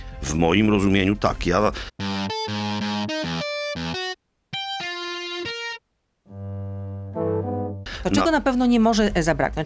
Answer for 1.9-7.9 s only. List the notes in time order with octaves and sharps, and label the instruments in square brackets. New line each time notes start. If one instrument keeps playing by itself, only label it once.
[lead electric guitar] G2
A4
G#2
G#2
D#4
E2
D5
E2
F#4
[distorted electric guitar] G5
F4
A#4
[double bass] G2
[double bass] G2 [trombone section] E3 A3
[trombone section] G#2 B3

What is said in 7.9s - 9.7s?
To czego na pewno nie może e, zabraknąć?